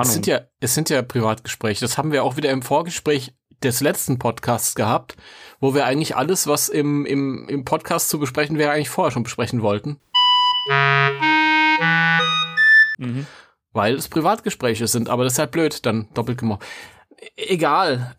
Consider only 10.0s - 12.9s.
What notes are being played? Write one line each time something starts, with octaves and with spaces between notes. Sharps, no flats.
B5
C#3
D#4
E3
D#6
A6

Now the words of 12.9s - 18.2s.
Mhm. Weil es Privatgespräche sind, aber das ist halt blöd, dann doppelt gemacht. Egal.